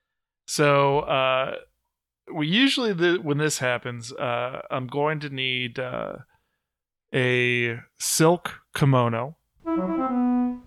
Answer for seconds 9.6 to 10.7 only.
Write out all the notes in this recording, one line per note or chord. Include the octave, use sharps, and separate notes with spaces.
E4
F#3
E4
C4
B3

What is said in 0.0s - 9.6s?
So uh we usually the, when this happens uh i'm going to need uh a silk kimono